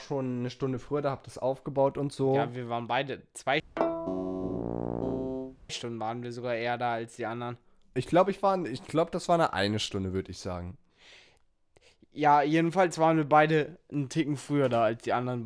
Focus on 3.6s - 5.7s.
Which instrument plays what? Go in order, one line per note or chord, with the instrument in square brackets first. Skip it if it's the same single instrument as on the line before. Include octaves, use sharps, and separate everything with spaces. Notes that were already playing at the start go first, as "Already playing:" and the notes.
[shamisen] E3 E4
[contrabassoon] F#2
[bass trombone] A#1
[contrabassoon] C3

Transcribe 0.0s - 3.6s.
schon eine Stunde früher, da habe das aufgebaut und so. Ja, wir waren beide, zwei